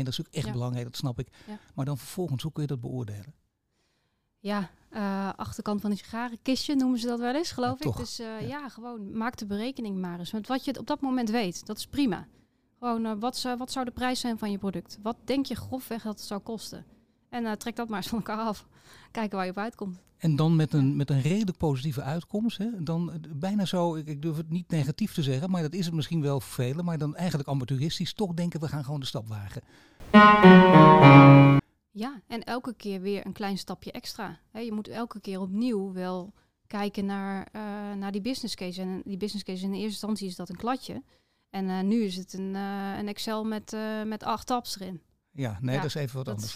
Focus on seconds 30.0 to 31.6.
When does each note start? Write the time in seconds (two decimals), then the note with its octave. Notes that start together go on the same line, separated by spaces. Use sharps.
30.14 G#3
30.43 F#3
30.73 D#3
31.02 C#3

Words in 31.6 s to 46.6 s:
Ja, en elke keer weer een klein stapje extra. je moet elke keer opnieuw wel kijken naar, uh, naar die business case. En die business case in de eerste instantie is dat een kladje. En uh, nu is het een, uh, een Excel met, met acht tabs erin. Ja, nee, ja, dat is even wat anders.